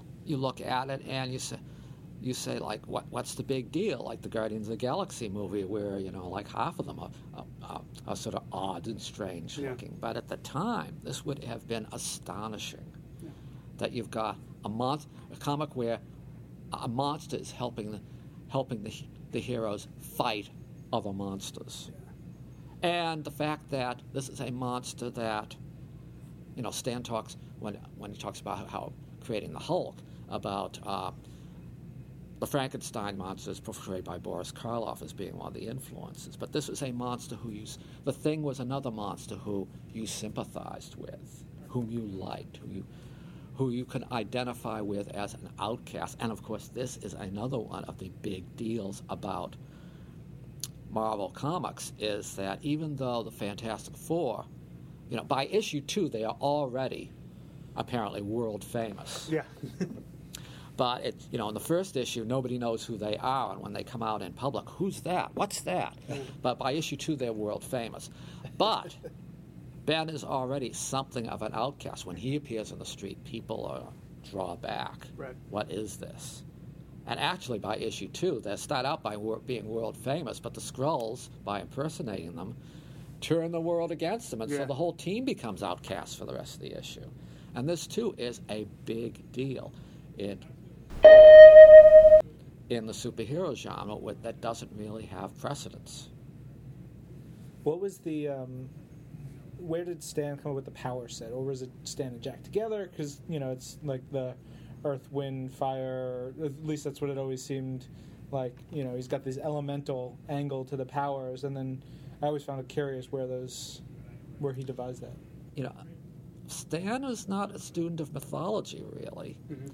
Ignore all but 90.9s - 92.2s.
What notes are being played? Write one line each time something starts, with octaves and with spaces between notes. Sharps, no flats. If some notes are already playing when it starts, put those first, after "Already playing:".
D#5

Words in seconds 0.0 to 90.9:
you look at it and you say. You say like, what? What's the big deal? Like the Guardians of the Galaxy movie, where you know, like half of them are, are, are, are sort of odd and strange Yeah. looking. But at the time, this would have been astonishing that you've got a mon- a comic where a monster is helping the, helping the, the heroes fight other monsters. And the fact that this is a monster that, you know, Stan talks when when he talks about how creating the Hulk about uh, the Frankenstein monster is portrayed by Boris Karloff as being one of the influences. But this was a monster who you the thing was another monster who you sympathized with, whom you liked, who you who you can identify with as an outcast. And of course, this is another one of the big deals about Marvel Comics is that even though the Fantastic Four, you know, by issue two, they are already apparently world famous. Yeah. But it, you know, in the first issue, nobody knows who they are, and when they come out in public, who's that? What's that? But by issue two, they're world famous. But Ben is already something of an outcast. When he appears in the street, people are draw back. Right. What is this? And actually, by issue two, they start out by wor- being world famous, but the Skrulls, by impersonating them, turn the world against them, and Yeah. so the whole team becomes outcast for the rest of the issue. And this too is a big deal. It